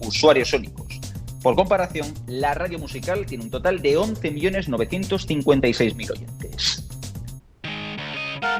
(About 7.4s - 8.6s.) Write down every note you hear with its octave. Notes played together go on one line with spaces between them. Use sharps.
D#3 G#3
D2
C#3 D#5
G#3 A4 A#4 F5 F#5